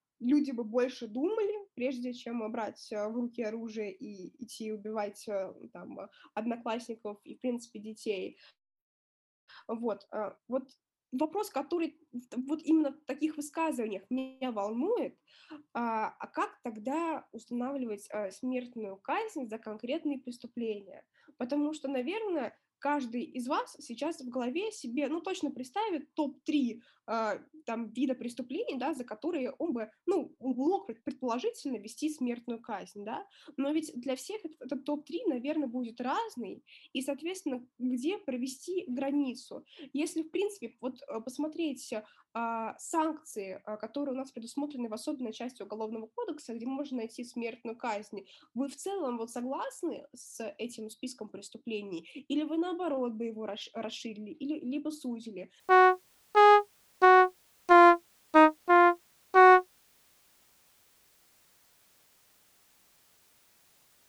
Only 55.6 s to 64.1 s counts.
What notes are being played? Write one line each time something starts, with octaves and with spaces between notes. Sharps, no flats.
F#4
G#4
F#4
F4
D#4
F4
F#4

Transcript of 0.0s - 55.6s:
люди бы больше думали, прежде чем брать а, в руки оружие и идти убивать там, одноклассников и, в принципе, детей. Вот, вот вопрос, который вот именно в таких высказываниях меня волнует, а, а как тогда устанавливать а, смертную казнь за конкретные преступления? Потому что, наверное, каждый из вас сейчас в голове себе, ну, точно представит топ-3 э, там вида преступлений, да, за которые он бы, ну, мог предположительно вести смертную казнь, да, но ведь для всех этот, этот топ-3, наверное, будет разный, и, соответственно, где провести границу? Если, в принципе, вот э, посмотреть а, санкции, а, которые у нас предусмотрены в особенной части Уголовного кодекса, где можно найти смертную казнь, вы в целом вот согласны с этим списком преступлений? Или вы наоборот бы его расширили, или, либо сузили?